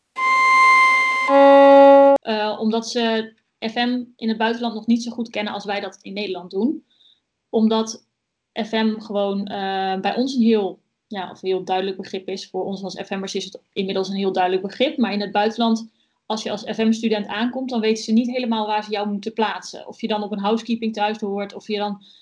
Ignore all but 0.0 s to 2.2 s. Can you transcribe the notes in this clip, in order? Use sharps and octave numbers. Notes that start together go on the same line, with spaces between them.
C6
C#4